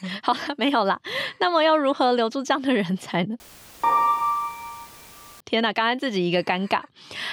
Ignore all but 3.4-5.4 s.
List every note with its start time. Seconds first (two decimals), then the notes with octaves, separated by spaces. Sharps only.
3.84 A#5 D6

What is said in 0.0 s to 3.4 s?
好，没有啦。那么要如何留住这样的人才呢？